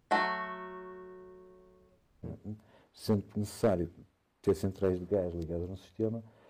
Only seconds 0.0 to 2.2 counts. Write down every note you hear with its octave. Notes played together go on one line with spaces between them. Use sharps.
F#3 A3 F#4